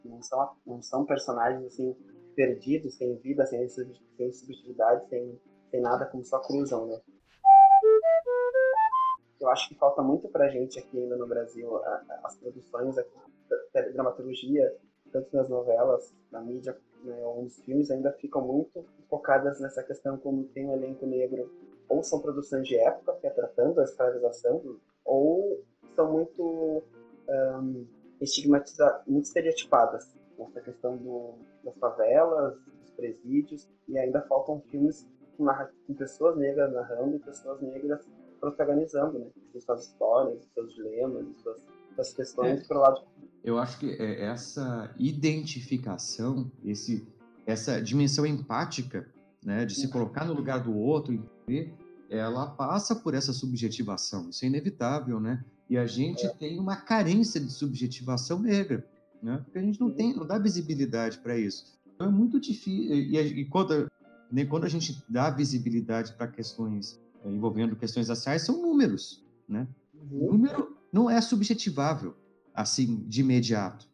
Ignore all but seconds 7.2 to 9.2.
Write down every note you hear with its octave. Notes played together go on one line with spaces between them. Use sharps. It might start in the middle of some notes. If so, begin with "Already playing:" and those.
G5
G5
A4
E5
B4
C5
A5
C6